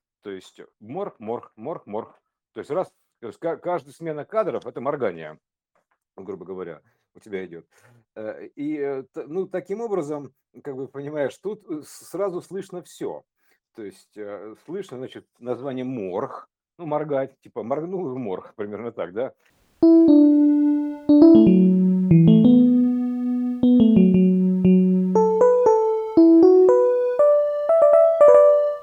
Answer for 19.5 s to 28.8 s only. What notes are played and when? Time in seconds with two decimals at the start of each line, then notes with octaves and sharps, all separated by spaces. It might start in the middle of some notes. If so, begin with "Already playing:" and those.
19.83 E4
20.08 D4
21.09 D4
21.22 E4
21.35 A3
21.47 F#3
22.11 E3
22.28 A3
22.45 B3
23.63 B3
23.80 A3
23.96 F#3
24.14 F#3
24.65 F#3
25.15 A4
25.41 B4
25.66 A4
26.17 E4
26.43 F#4
26.69 B4
27.19 D5
27.69 E5
27.82 D5
27.93 E5
28.21 D5
28.28 B4
28.34 D5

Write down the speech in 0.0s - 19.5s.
то есть морг, морг, морг, морг. То есть раз, то есть каждая смена кадров– это моргание, грубо говоря, у тебя идет. Э, и э, ну, таким образом, как бы понимаешь, тут э, сразу слышно все. То есть слышно, значит, название морг, ну, моргать, типа моргнул в морг, примерно так, да.